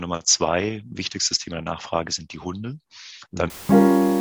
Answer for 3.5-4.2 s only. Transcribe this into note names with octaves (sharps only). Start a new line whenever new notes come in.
G3 C#4 F4 A#4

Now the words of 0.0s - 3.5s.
Nummer zwei, wichtigstes Thema der Nachfrage sind die Hunde. Dann